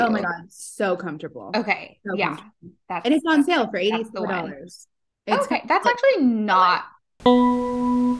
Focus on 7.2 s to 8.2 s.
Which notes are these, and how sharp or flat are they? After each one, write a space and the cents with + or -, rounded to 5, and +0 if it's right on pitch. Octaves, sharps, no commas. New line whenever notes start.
B3 +0 B5 +0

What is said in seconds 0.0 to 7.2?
Oh my god, so comfortable. Okay. So yeah. comfortable. That's and it's on sale for eighty that's the dollars. Okay, that's actually not